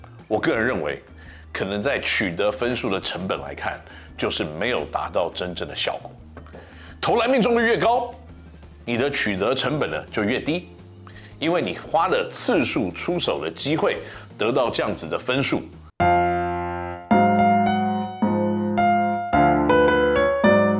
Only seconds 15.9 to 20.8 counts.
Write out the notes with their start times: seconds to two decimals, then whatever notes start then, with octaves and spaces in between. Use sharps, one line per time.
16.00 F2 F3 F5
17.11 G#2 F#3 F5
17.39 F5
17.66 F#5
18.22 G#2 F3
18.78 F5
19.33 D2 D3 F3 F5
19.69 B4
19.88 B4
20.16 C#5
20.44 G#2 F#3 D5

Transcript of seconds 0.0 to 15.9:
我个人认为，可能在取得分数的成本来看，就是没有达到真正的效果。投篮命中率越高，你的取得成本呢就越低，因为你花的次数出手的机会得到这样子的分数